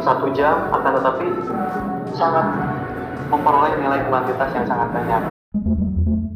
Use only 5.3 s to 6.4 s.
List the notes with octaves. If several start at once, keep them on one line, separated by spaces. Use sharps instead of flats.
G#3
E2 A3
G3
F#3
E2
A3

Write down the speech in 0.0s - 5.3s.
satu jam akan tetapi sangat memperoleh nilai kuantitas yang sangat banyak.